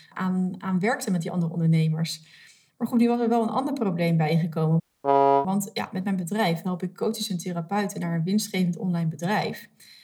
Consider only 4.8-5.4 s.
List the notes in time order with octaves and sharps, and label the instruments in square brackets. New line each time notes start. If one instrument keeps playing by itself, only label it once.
[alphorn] C#3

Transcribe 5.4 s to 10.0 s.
Want ja, met mijn bedrijf help ik coaches en therapeuten naar een winstgevend online bedrijf.